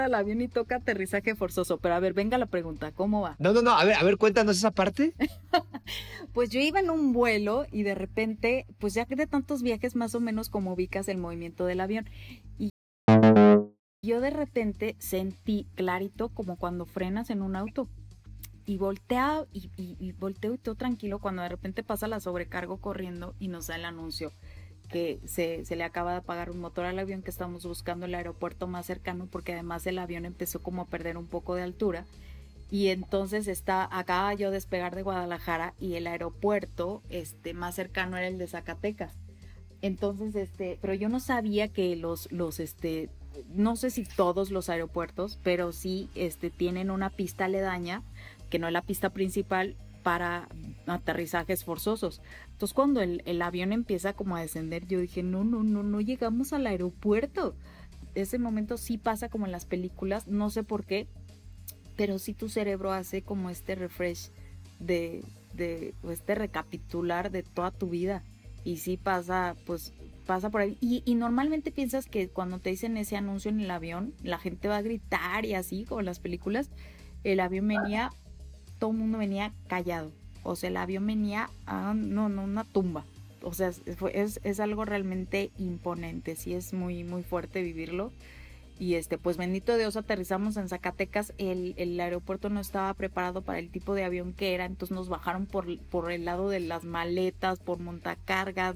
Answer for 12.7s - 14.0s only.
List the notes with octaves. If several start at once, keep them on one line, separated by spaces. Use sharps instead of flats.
A2
A2
G#2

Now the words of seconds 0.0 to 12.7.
al avión y toca aterrizaje forzoso. Pero a ver, venga la pregunta, ¿cómo va? No, no, no, a ver, a ver, cuéntanos esa parte. pues yo iba en un vuelo y de repente, pues ya que de tantos viajes más o menos como ubicas el movimiento del avión. Y